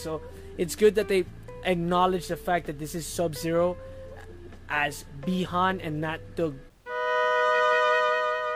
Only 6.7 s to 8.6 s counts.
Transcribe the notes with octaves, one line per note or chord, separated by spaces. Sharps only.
B4 D#5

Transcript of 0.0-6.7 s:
So it's good that they acknowledge the fact that this is Sub Zero as Bi-Han and not the